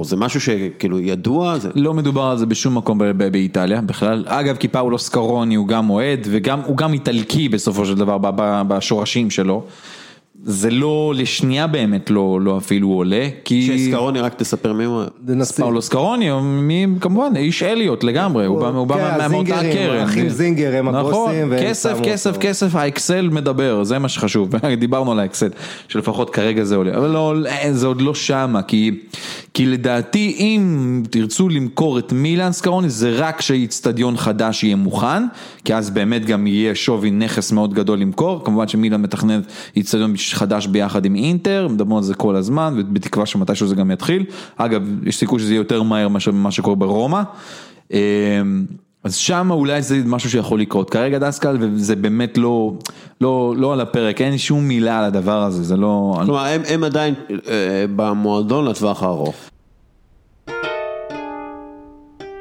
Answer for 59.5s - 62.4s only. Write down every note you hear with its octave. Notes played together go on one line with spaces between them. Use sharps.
F4 A#4
F#4 A4 D#5 E5
D4 G#4
G4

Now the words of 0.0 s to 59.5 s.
זה משהו שכאילו ידוע? זה... לא מדובר על זה בשום מקום ב- ב- באיטליה בכלל. אגב, כי פאולו סקרוני הוא גם אוהד וגם הוא גם איטלקי בסופו של דבר ב- ב- בשורשים שלו. זה לא לשנייה באמת לא, לא אפילו עולה, כי שסקרוני, רק תספר מי הוא. נשיא. פאולו סקרוני, הוא מ- כמובן איש אליוט לגמרי, הוא בא- הוא בא כן, מאותה הקרן. האחים זינגר הם נכון, הבוסים, והם כסף, כסף, אותו. כסף, האקסל מדבר, זה מה שחשוב, דיברנו על האקסל, שלפחות כרגע זה עולה, אבל לא, אין, זה עוד לא שמה, כי, כי לדעתי אם תרצו למכור את מילאן סקרוני זה רק כשאיצטדיון חדש יהיה מוכן, כי אז באמת גם יהיה שווי נכס מאוד גדול למכור, כמובן שמילאן מתכננת איצטדיון חדש ביחד עם אינטר, מדברים על זה כל הזמן, ובתקווה שמתישהו זה גם יתחיל, אגב יש סיכוי שזה יהיה יותר מהר מאשר ממה שקורה ברומא. אמ, אז שם אולי זה משהו שיכול לקרות, כרגע דסקל וזה באמת לא, לא, לא על הפרק, אין שום מילה על הדבר הזה, זה לא, כלומר, הם, הם עדיין אה, במועדון לטווח הארוך.